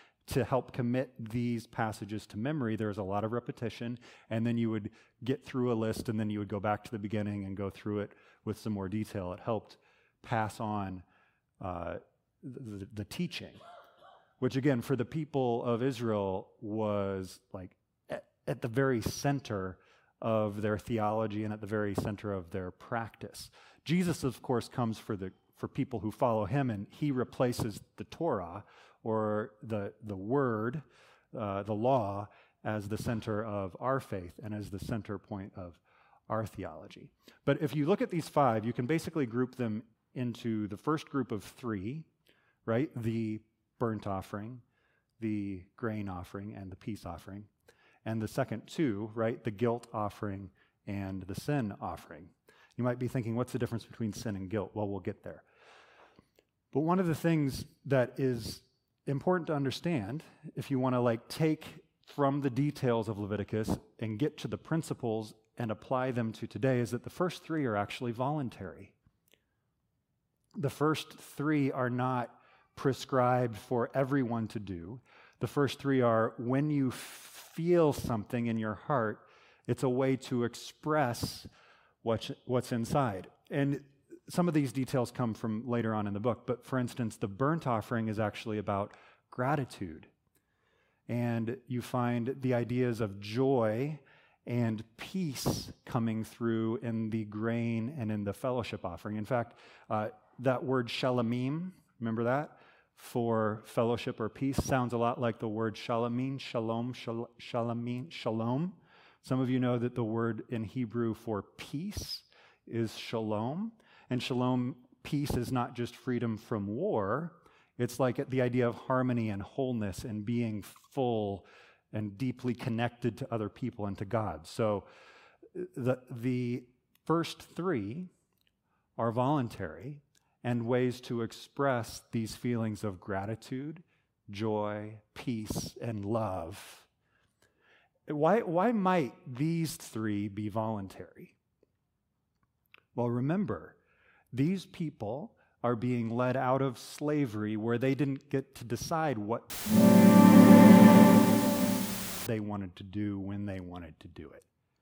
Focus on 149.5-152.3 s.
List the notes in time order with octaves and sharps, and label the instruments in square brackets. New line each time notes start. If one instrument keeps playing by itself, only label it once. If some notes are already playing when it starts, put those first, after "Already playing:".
[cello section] A2 C3 F#3 G3 C4 D4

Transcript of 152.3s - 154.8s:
they wanted to do when they wanted to do it.